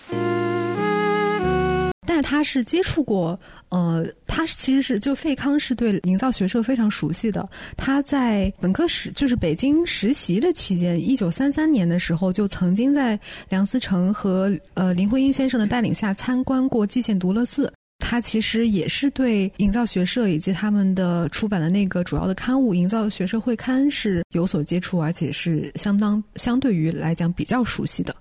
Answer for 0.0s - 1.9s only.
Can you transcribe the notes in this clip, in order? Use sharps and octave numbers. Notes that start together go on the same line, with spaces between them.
A#2 G#3 D4 F4 F#4 A#4
F3 G#3 D#4 G#4
D2 D3 F3 B3 F#4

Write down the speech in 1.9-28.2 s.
但是他是接触过，呃，他其实是就费康是对营造学社非常熟悉的。他在本科时就是北京实习的期间，一九三三年的时候就曾经在梁思成和呃林徽因先生的带领下参观过蓟县独乐寺。他其实也是对营造学社以及他们的出版的那个主要的刊物《营造学社会刊》是有所接触，而且是相当相对于来讲比较熟悉的。